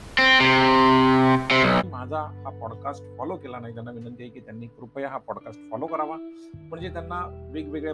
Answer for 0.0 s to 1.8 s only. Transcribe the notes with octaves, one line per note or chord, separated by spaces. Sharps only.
C4
C3
C3
B1